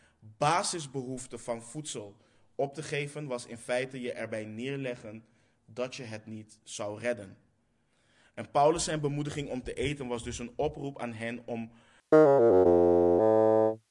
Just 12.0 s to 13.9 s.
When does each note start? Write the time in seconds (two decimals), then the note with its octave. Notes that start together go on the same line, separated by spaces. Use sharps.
12.12 D#3
12.26 C#3
12.39 A#2
12.52 F#2
12.65 F2
13.19 A2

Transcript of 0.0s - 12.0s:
basisbehoefte van voedsel op te geven, was in feite je erbij neerleggen dat je het niet zou redden. En Paulus' zijn bemoediging om te eten was dus een oproep aan hen om